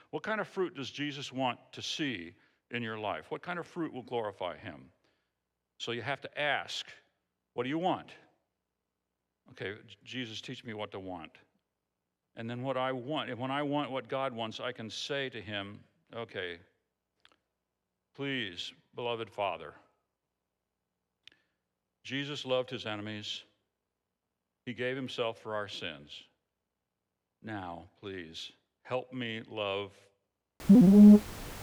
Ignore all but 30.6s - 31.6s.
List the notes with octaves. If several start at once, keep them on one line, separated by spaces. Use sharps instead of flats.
G3
B3
F3
G3
G#3